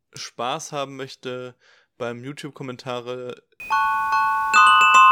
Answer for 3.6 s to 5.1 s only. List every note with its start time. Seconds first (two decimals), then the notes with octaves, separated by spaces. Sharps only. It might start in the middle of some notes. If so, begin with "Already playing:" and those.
Already playing: D#7
3.70 A5 C#6 F#6
4.12 A5 C#6 F#6
4.54 C6 D#6 F#6 E7
4.67 F#7
4.81 E7
4.94 C6 D#6 E7